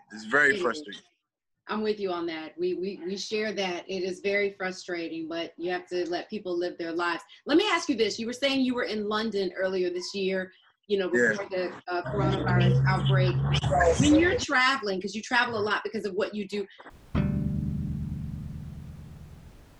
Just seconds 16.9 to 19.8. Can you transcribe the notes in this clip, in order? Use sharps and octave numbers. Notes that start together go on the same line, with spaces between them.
E1 D2 G3